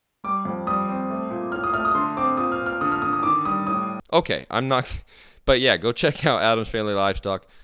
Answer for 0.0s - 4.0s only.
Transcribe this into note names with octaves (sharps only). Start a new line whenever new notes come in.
G3 D6
F2
G3 D#6
C4
A3
A#2
A2 F6
D#6
A3 F6
D#6
D3 C6
C4 D6
A#2 D#6
F6
A#2
F6
D3 D#6
F6
D3 D#6
D#6
D#3 D6
G3 D#6
A2 D#6